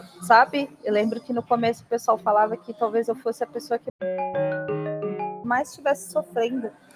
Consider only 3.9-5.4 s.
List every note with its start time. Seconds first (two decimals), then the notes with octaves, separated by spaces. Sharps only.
4.01 F#3 C#5
4.18 G#5
4.35 D#3 C#5
4.52 F#6
4.68 D#3 G#4
4.86 D#5
5.02 F#3 G#4
5.19 G#5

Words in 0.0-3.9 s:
sabe? Eu lembro que no começo o pessoal falava que talvez eu fosse a pessoa que